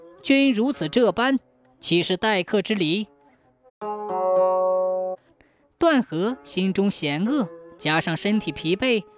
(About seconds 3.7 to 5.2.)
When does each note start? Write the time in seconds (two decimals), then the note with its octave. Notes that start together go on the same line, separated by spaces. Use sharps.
3.81 G#3
4.09 F#3
4.36 F#3